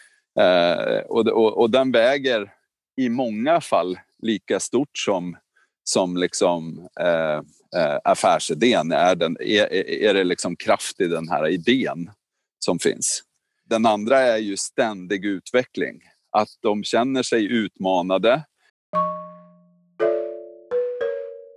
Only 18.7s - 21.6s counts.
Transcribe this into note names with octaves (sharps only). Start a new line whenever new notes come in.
F3 C#6
F4 A4 C#5 D5 E5
B4
A#4 C#5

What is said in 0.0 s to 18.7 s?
Eh, och, och, och, den väger i många fall lika stort som, som liksom, eh, eh affärsidén. Är, den, är, är det liksom kraft i den här idén som finns? Den andra är ju ständig utveckling. Att de känner sig utmanade,